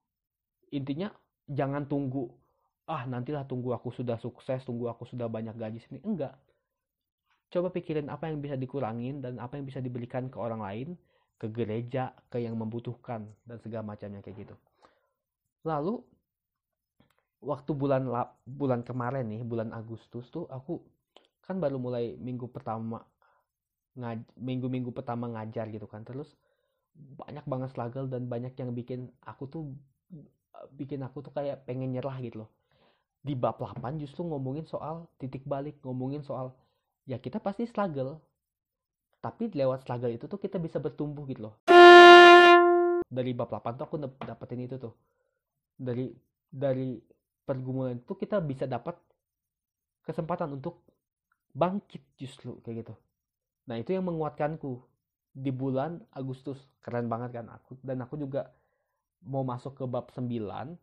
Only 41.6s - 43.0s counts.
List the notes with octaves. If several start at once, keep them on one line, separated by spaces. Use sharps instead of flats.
F4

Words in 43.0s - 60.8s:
Dari bab 8 tuh aku dapetin itu tuh. Dari dari pergumulan itu kita bisa dapat kesempatan untuk bangkit justru kayak gitu. Nah itu yang menguatkanku di bulan Agustus. Keren banget kan aku. Dan aku juga mau masuk ke bab 9